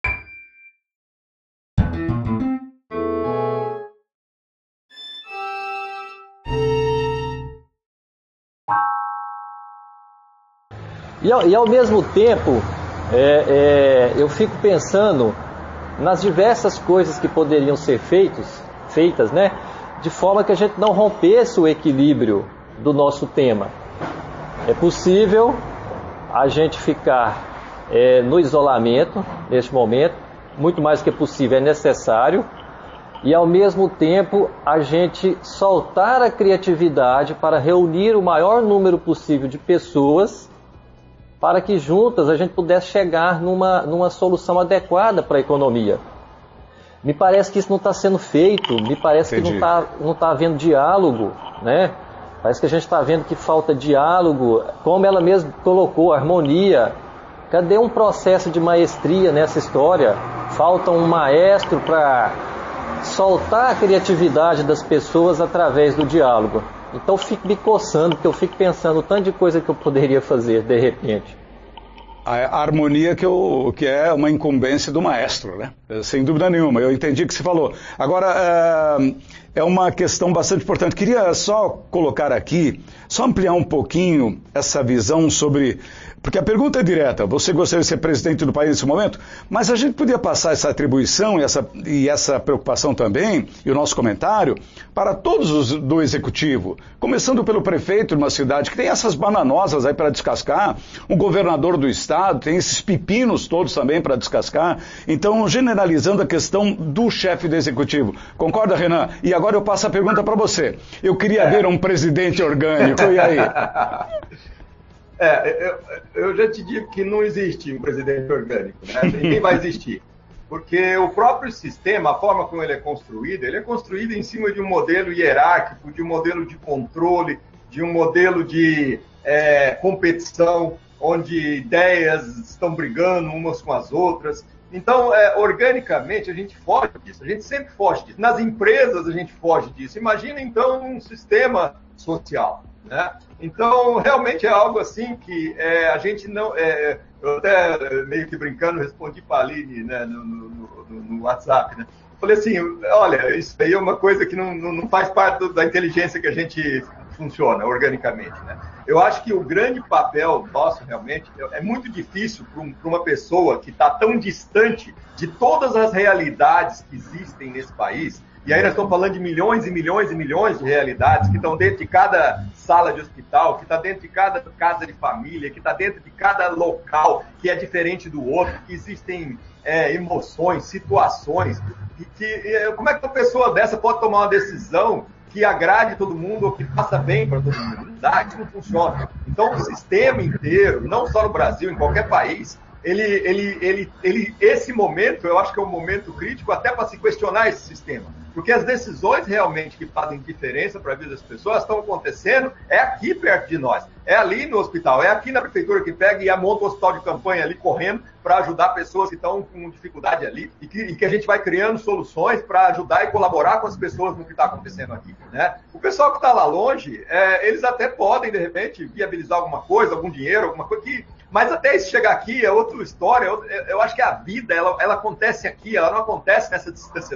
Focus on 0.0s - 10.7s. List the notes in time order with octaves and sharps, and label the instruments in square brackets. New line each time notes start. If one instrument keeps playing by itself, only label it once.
[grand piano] D7
[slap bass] E2
E3
A#2
A2
C4
[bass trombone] E2 [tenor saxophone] A3
[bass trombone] B2 [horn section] G#4 C#5 G#5
[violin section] A6
G4 E6
[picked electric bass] D1 C3 [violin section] A4 A#5
[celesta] G#5 A#5 C6 C#6 E6 G6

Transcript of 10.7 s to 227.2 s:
E, ao, e ao mesmo tempo, é, é eu fico pensando nas diversas coisas que poderiam ser feitos, feitas, né? De forma que a gente não rompesse o equilíbrio do nosso tema. É possível a gente ficar é, no isolamento neste momento, muito mais que possível é necessário, e ao mesmo tempo a gente soltar a criatividade para reunir o maior número possível de pessoas para que juntas a gente pudesse chegar numa, numa solução adequada para a economia. Me parece que isso não está sendo feito, me parece Entendi. que não está não tá havendo diálogo, né? Parece que a gente está vendo que falta diálogo, como ela mesma colocou, harmonia. Cadê um processo de maestria nessa história? Falta um maestro para soltar a criatividade das pessoas através do diálogo. Então eu fico me coçando, porque eu fico pensando o tanto de coisa que eu poderia fazer de repente. A, harmonia que, eu, que é uma incumbência do maestro, né? Sem dúvida nenhuma. Eu entendi o que você falou. Agora, é, é uma questão bastante importante. Queria só colocar aqui, só ampliar um pouquinho essa visão sobre porque a pergunta é direta: você gostaria de ser presidente do país nesse momento? Mas a gente podia passar essa atribuição e essa, e essa preocupação também, e o nosso comentário, para todos os do executivo, começando pelo prefeito de uma cidade que tem essas bananosas aí para descascar, um governador do estado, tem esses pepinos todos também para descascar. Então, generalizando a questão do chefe do executivo. Concorda, Renan? E agora eu passo a pergunta para você. Eu queria ver um presidente orgânico, e aí? É, eu, eu, já te digo que não existe um presidente orgânico, né? ninguém vai existir. Porque o próprio sistema, a forma como ele é construído, ele é construído em cima de um modelo hierárquico, de um modelo de controle, de um modelo de é, competição, onde ideias estão brigando umas com as outras. Então, é, organicamente, a gente foge disso, a gente sempre foge disso. Nas empresas, a gente foge disso. Imagina, então, um sistema social. Né? Então, realmente é algo assim que é, a gente não. É, eu até meio que brincando respondi para a Aline né, no, no, no, no, WhatsApp. Né? Falei assim: olha, isso aí é uma coisa que não, não faz parte da inteligência que a gente funciona organicamente. Né? Eu acho que o grande papel nosso, realmente, é muito difícil para um, uma pessoa que está tão distante de todas as realidades que existem nesse país e aí nós estamos falando de milhões e milhões e milhões de realidades que estão dentro de cada sala de hospital, que está dentro de cada casa de família, que está dentro de cada local que é diferente do outro, que existem é, emoções, situações, e que como é que uma pessoa dessa pode tomar uma decisão que agrade todo mundo ou que faça bem para todo mundo? Dá, isso não funciona. Então o sistema inteiro, não só no Brasil, em qualquer país, ele, ele, ele, ele, esse momento, eu acho que é um momento crítico até para se questionar esse sistema. Porque as decisões realmente que fazem diferença para a vida das pessoas estão acontecendo é aqui perto de nós, é ali no hospital, é aqui na prefeitura que pega e monta o hospital de campanha ali correndo para ajudar pessoas que estão com dificuldade ali e que, e que a gente vai criando soluções para ajudar e colaborar com as pessoas no que está acontecendo aqui. Né? O pessoal que está lá longe, é, eles até podem, de repente, viabilizar alguma coisa, algum dinheiro, alguma coisa que mas até isso chegar aqui é outra história. Eu, eu acho que a vida ela, ela, acontece aqui, ela não acontece nessa distância